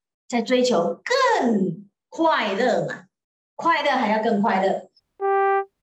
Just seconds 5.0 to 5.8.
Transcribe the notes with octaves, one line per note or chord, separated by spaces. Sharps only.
G4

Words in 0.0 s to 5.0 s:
在追求更快乐嘛？快乐还要更快乐。